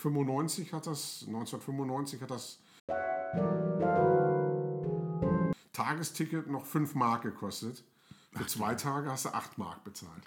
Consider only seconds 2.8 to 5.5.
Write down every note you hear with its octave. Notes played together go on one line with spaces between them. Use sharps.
C#5 E5 F#5
E3 F#3 G3 A4 A#4 D5
E4 A4 C5 F5
D3 F#4 A#4 B4
E3 G#4
E3 F3 G3 C#4 A4 C5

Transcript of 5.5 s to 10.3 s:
Tagesticket noch 5 Mark gekostet. Für zwei Tage hast du 8 Mark bezahlt.